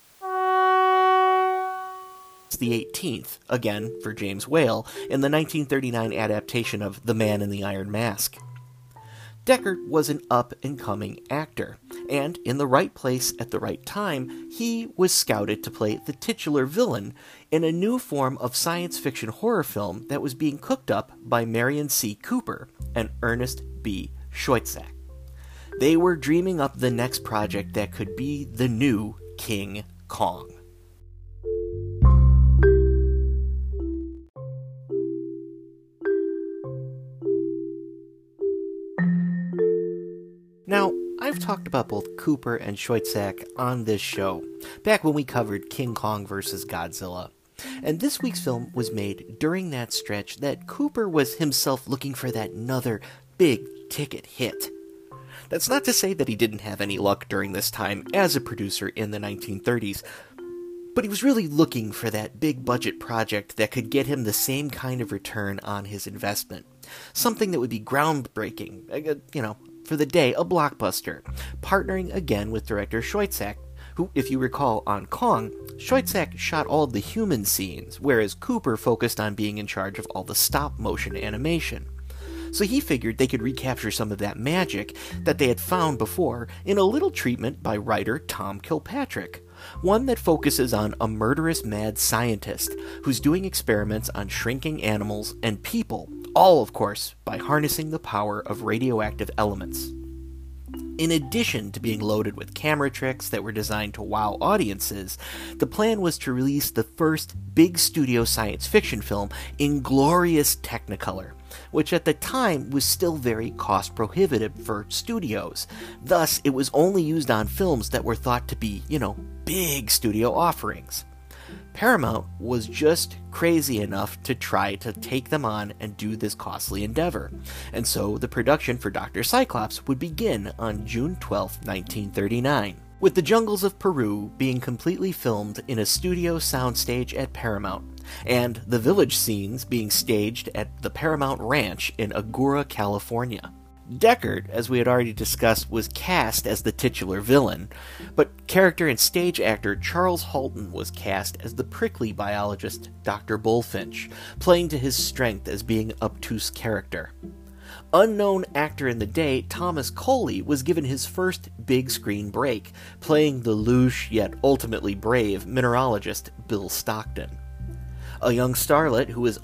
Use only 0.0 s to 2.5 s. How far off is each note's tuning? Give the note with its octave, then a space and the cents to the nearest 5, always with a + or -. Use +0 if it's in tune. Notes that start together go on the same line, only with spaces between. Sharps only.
F#4 +20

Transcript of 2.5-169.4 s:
XVIII, again for James Whale, in the 1939 adaptation of The Man in the Iron Mask. Dekker was an up and coming actor, and in the right place at the right time, he was scouted to play the titular villain in a new form of science fiction horror film that was being cooked up by Merian C. Cooper and Ernest B. Schoedsack. They were dreaming up the next project that could be the new King Kong. Now, I've talked about both Cooper and Schoedsack on this show, back when we covered King Kong vs. Godzilla. And this week's film was made during that stretch that Cooper was himself looking for that another big ticket hit. That's not to say that he didn't have any luck during this time as a producer in the 1930s, But he was really looking for that big budget project that could get him the same kind of return on his investment. Something that would be groundbreaking, uh, you know, for the day, a blockbuster, partnering again with director Schoedsack, who, if you recall on Kong, Schoedsack shot all the human scenes, whereas Cooper focused on being in charge of all the stop motion animation. So he figured they could recapture some of that magic that they had found before in a little treatment by writer Tom Kilpatrick one that focuses on a murderous mad scientist who's doing experiments on shrinking animals and people, all, of course, by harnessing the power of radioactive elements. In addition to being loaded with camera tricks that were designed to wow audiences, the plan was to release the first big studio science fiction film in glorious Technicolor, which at the time was still very cost prohibitive for studios. Thus, it was only used on films that were thought to be, you know, big studio offerings. Paramount was just crazy enough to try to take them on and do this costly endeavor, and so the production for Dr. Cyclops would begin on June 12, 1939, with the jungles of Peru being completely filmed in a studio soundstage at Paramount, and the village scenes being staged at the Paramount Ranch in Agoura, California. Deckard, as we had already discussed, was cast as the titular villain, but character and stage actor Charles Halton was cast as the prickly biologist Dr. Bullfinch, playing to his strength as being obtuse character. Unknown actor in the day, Thomas Coley was given his first big screen break, playing the louche yet ultimately brave mineralogist Bill Stockton. A young starlet who was